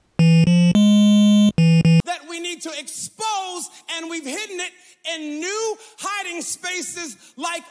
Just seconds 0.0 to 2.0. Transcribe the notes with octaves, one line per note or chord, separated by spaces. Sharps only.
E3
F3
G#3
E3
E3